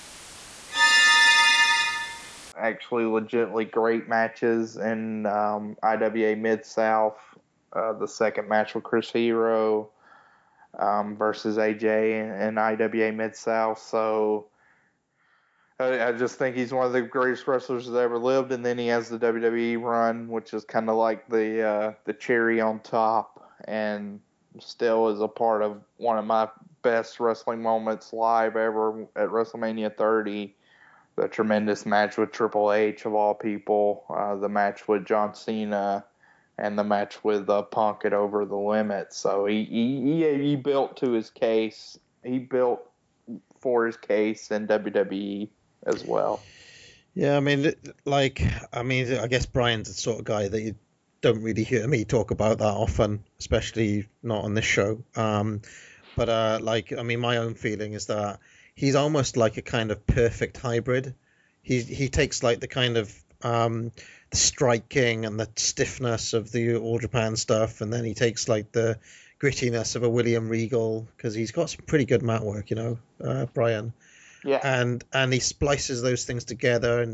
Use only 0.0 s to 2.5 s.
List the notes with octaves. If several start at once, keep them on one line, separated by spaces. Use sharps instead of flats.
A#5 D#6 F6 A6 B6 C7